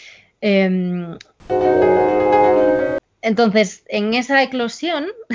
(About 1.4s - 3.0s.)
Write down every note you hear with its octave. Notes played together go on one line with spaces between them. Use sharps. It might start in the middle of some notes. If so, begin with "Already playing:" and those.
G#2 F#4
F#4
D#4
F#2
G#4
G#2 F#4
F#4
G#4
G#4
F#4
D#4
D#4
C#4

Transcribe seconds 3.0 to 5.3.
entonces, en esa eclosión